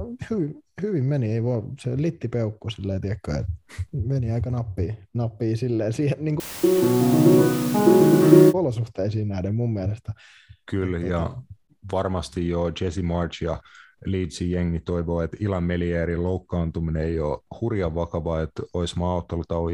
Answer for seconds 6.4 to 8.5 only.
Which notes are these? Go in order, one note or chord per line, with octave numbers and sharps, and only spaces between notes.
F#3
B2
C#3
D#3
F#3
B3
G#3
F#3
D#3
F#3
D#3
F#3